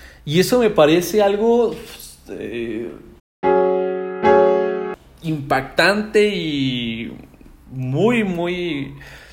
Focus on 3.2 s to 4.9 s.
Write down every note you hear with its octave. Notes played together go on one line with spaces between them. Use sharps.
F#3 C#4 G#4
F#3 A3 C#4 G#4 C#5